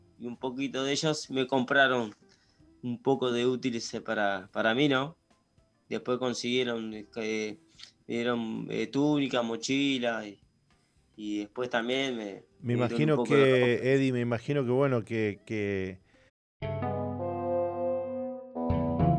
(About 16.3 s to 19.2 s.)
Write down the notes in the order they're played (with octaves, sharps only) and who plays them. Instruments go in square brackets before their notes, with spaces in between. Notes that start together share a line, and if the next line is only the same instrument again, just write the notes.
[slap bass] G2 C#3 [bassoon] A3
[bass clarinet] G3 [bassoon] G#3 [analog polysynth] B3
[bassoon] F3 [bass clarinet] C5
[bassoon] E2 [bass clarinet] B3
[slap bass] F2 D3 A3
[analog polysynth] G#1 C#3 E3 [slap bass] F2 F3 [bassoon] F4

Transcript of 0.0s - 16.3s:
un poquito de ellos me compraron un poco de útiles para, para mí, ¿no? Después consiguieron, eh, dieron eh, túnica, mochila y, y después también me... Me imagino que, Eddie, me imagino que bueno, que, que,